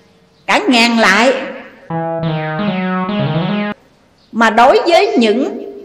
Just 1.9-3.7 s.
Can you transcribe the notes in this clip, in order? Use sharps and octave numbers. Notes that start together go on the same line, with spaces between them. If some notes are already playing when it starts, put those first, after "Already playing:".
Already playing: E3
E3
D#3
G#3
F#3
G#3
C#3
D#3
E3
F#3
G#3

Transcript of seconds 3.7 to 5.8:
mà đối với những